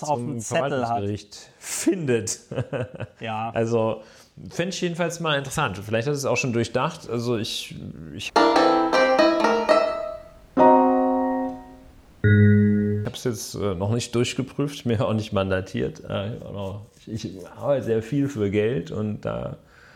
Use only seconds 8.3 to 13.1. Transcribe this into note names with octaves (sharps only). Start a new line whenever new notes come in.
D4 E4 A#4 F5
E3 C4 E4 A4
C4 G4 C5
E4 D#5
A3 A#4
D#5 E5
C4 F#4 D#5 A#5
G#2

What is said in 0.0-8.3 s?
auf dem Zettel hat. findet. ja. Also Fände ich jedenfalls mal interessant. Vielleicht hat es auch schon durchdacht. Also ich, ich